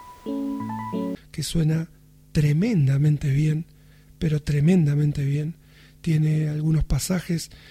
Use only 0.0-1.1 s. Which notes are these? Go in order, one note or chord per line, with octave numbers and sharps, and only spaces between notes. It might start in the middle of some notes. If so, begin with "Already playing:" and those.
Already playing: B5
A3 C#4
A2 B5
A5
B5
F#3 A3 C#4